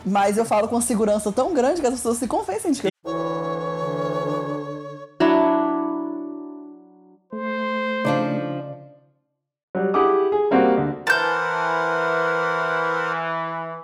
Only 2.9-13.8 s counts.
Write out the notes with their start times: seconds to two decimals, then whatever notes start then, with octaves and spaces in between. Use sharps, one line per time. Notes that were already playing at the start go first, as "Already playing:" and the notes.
3.05 D2 E3 E4 C#5
3.79 D3
5.20 F#3 D4 E4
7.33 A3 C5
8.05 C#3 F3 D4 D#4 D5
9.75 F#3 G3
9.94 E4 G4 G#4 F#5 D6 D#6
10.32 G#4
10.51 G3 A#3 C4 F#4 A#4 F#5
10.77 D2
11.07 E3 A#4 C5 F#5 A5 G6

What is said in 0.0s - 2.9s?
Mas eu falo com segurança tão grande que as pessoas se convencem de que eu